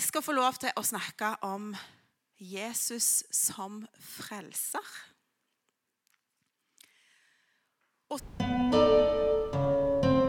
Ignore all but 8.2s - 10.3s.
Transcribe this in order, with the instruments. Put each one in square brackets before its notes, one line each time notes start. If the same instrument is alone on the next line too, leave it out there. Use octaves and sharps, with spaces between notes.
[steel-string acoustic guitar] B3
D#4 A4 D5 D#5
C#3
C4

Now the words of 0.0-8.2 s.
skal få lov til å snakke om Jesus som frelser. Og